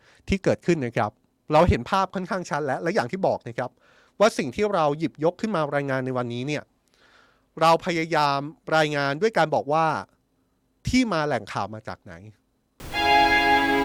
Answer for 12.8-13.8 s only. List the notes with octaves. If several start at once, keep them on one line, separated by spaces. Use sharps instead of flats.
C#4 E4 G#4 F5 G#5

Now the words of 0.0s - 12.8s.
ที่เกิดขึ้นนะครับเราเห็นภาพค่อนข้างชัดแล้วและอย่างที่บอกนะครับว่าสิ่งที่เราหยิบยกขึ้นมารายงานในวันนี้เนี่ยเราพยายามรายงานด้วยการบอกว่าที่มาแหล่งข่าวมาจากไหน